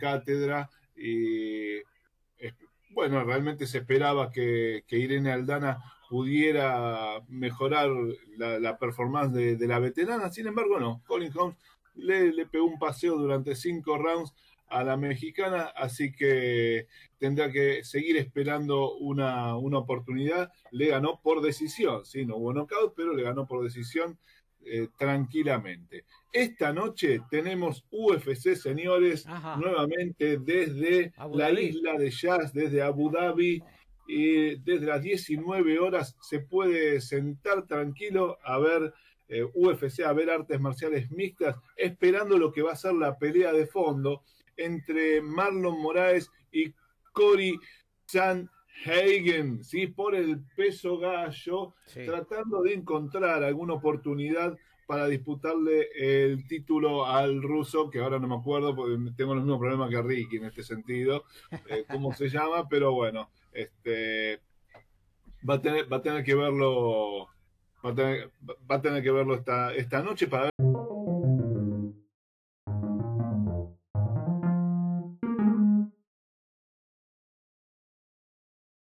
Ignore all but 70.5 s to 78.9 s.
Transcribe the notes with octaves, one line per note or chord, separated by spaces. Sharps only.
C3
A#3
G#3
F3
C3
A#2
G#2
G#2
G#2
G#2
A#2
A#2
G#2
F2
G#2
A#2
D#3
F3
F3
A#3
G#3
A#3
G#3